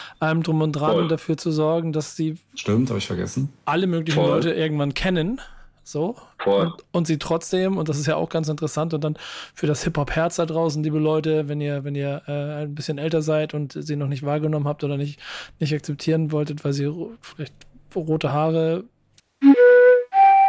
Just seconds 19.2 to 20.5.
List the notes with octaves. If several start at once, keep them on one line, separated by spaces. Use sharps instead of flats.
C#4
B4
G5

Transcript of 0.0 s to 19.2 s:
allem drum und dran Voll. dafür zu sorgen, dass sie Stimmt, habe ich vergessen. alle möglichen Voll. Leute irgendwann kennen so. Und, und, sie trotzdem, und das ist ja auch ganz interessant, und dann für das Hip-Hop-Herz da draußen, liebe Leute, wenn ihr, wenn ihr äh, ein bisschen älter seid und sie noch nicht wahrgenommen habt oder nicht, nicht akzeptieren wolltet, weil sie vielleicht rote Haare,